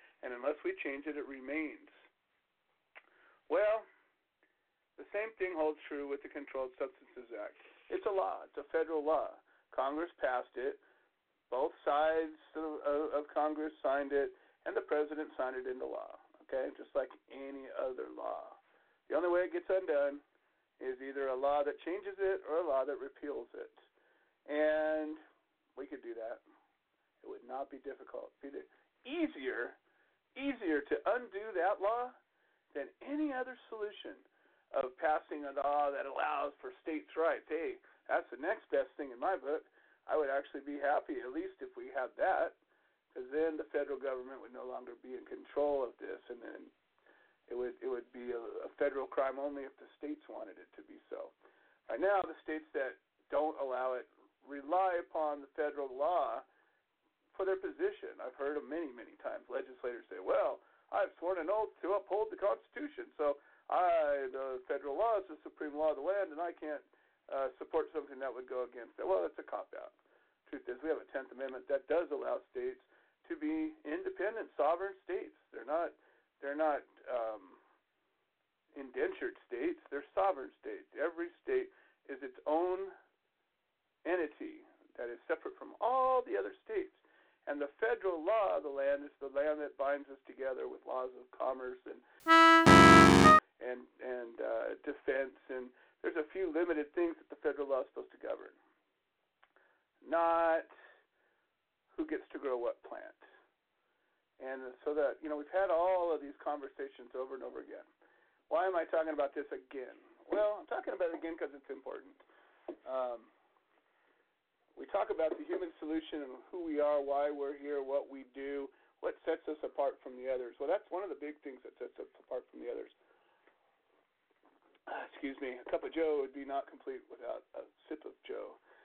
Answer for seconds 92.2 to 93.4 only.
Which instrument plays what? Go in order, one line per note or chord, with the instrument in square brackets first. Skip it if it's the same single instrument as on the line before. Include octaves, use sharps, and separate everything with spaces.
[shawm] E4
[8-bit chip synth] C#2 F#2 [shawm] E4
[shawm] D#5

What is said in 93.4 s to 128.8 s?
and and uh, defense. And there's a few limited things that the federal law is supposed to govern. Not who gets to grow what plant. And so that you know we've had all of these conversations over and over again. Why am I talking about this again? Well, I'm talking about it again because it's important. Um, we talk about the human solution and who we are, why we're here, what we do, what sets us apart from the others. Well, that's one of the big things that sets us apart from the others. Uh, excuse me, a cup of Joe would be not complete without a sip of Joe.